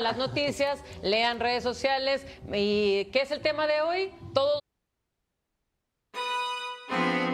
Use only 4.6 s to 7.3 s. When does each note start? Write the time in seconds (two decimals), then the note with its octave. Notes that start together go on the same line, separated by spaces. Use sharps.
6.13 B4 D#6 F#6
6.88 F3 B3 C4 D4 G#4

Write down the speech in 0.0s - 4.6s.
las noticias, lean redes sociales. ¿Y qué es el tema de hoy? Todos